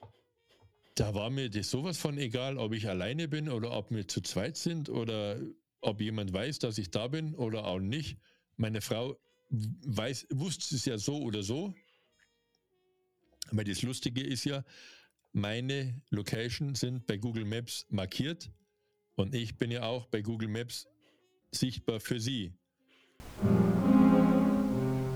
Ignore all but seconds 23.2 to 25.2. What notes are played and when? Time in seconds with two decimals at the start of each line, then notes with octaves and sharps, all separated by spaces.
23.40 F#2 A#2 F3 G3 G#3
23.81 F3 G#3 C4 C#4
24.71 C3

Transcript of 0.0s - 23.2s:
Da war mir das sowas von egal, ob ich alleine bin oder ob wir zu zweit sind oder ob jemand weiß, dass ich da bin oder auch nicht. Meine Frau weiß, wusste es ja so oder so. Aber das Lustige ist ja, meine Location sind bei Google Maps markiert und ich bin ja auch bei Google Maps sichtbar für Sie.